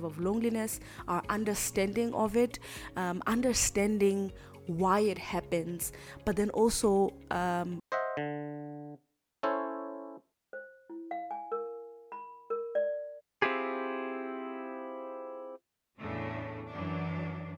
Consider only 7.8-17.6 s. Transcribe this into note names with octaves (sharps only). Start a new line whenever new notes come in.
C5 D#5 E5 F#5
D3
C#4 E4 A4 C5 C#5
C5
E4
F5
G#5
A#4
B5
A#4
D5
C4 E4 F4 G4 G#4
E2 A2 C#3 A3 D4
F#2 E3 F#3 D4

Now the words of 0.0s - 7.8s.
of loneliness our understanding of it um, understanding why it happens but then also um,